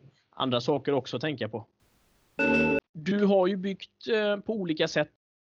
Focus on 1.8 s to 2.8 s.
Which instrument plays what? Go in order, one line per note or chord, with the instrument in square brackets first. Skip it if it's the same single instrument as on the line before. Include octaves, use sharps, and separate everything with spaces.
[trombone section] D#2 [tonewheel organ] C#4 A4 [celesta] F#6 E7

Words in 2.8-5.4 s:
Du har ju byggt eh, på olika sätt